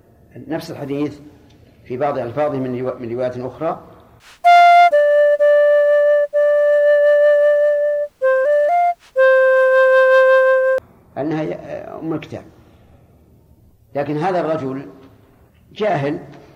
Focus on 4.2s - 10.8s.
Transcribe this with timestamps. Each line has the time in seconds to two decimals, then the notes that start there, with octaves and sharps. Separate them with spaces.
4.45 F5
4.92 D5
5.39 D5
6.33 D5
8.22 C5
8.45 D5
8.69 F5
9.16 C5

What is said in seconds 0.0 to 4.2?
نفس الحديث في بعض ألفاظه من من روايات أخرى